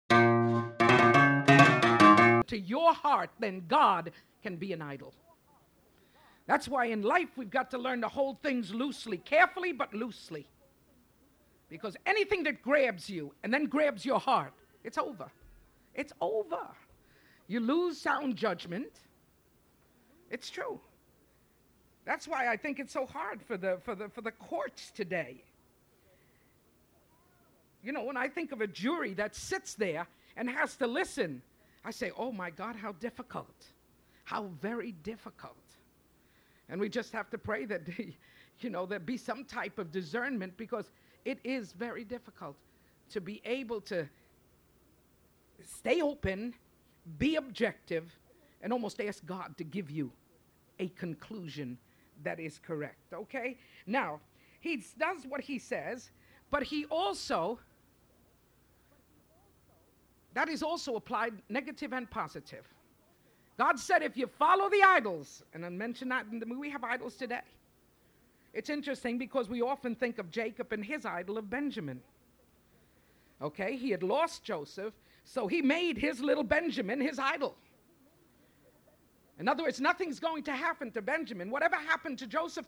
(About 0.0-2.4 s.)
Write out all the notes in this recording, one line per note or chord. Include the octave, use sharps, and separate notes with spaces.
A#2
A#2
B2
A#2
C#3
C#3
C#3
B2
A#2
G#2
A#2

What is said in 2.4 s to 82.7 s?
to your heart than God can be an idol. That's why in life we've got to learn to hold things loosely, carefully but loosely. Because anything that grabs you and then grabs your heart, it's over. It's over. You lose sound judgment it's true. That's why I think it's so hard for the, for the, for the courts today. You know, when I think of a jury that sits there and has to listen, I say, oh my God, how difficult. How very difficult. And we just have to pray that, you know, there be some type of discernment because it is very difficult to be able to stay open, be objective, and almost ask God to give you a conclusion that is correct. Okay? Now, he does what he says, but he also, that is also applied negative and positive. God said, if you follow the idols, and I mentioned that, in the movie, we have idols today. It's interesting because we often think of Jacob and his idol of Benjamin. Okay, he had lost Joseph, so he made his little Benjamin his idol. In other words, nothing's going to happen to Benjamin. Whatever happened to Joseph,